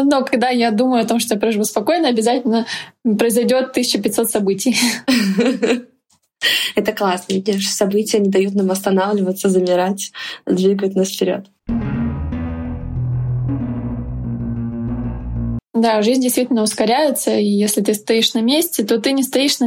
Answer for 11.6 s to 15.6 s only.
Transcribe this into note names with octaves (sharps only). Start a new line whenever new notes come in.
E1 A#3
C#3 G#3
A#3
D#2
D#2
E2 B3
E2
E1
E1
B2
E1
B2
E1 C#4
A#2 B3
B1
B1
B1
A#2
A#2
A#2
A#2
A#1 B3
A#1
A#1
A#2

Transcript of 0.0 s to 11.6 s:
но когда я думаю о том, что я проживу спокойно, обязательно произойдет 1500 событий. Это классно, видишь, события не дают нам останавливаться, замирать, двигать нас вперед.